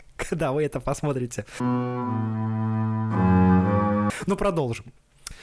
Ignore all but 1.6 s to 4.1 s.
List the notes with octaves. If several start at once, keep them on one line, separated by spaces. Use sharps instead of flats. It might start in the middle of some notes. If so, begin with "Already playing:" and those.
Already playing: B2
A2
F#2
G#2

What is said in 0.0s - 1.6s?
когда вы это посмотрите.